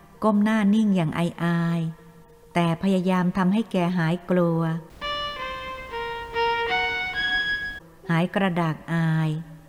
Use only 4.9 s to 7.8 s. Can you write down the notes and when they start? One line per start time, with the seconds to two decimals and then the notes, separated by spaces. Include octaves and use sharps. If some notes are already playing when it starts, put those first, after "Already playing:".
5.01 D5
5.38 C5
5.91 A#4
6.33 A#4
6.68 F#5
7.15 G#6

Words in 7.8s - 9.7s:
หายกระดากอาย